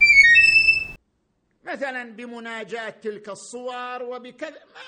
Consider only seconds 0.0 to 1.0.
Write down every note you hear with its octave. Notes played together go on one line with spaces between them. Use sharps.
D7
C#7
A#6
E7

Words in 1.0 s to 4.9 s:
مثلا بمناجاة تلك الصور وبكذا.